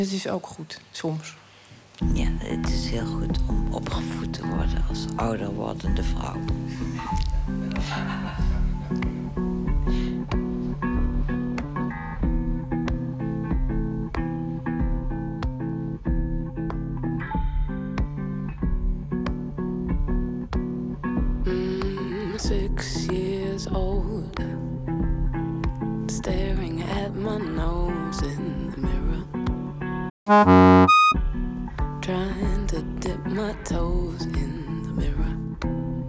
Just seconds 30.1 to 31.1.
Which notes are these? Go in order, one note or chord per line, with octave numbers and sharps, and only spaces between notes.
G#3
F#2
D#6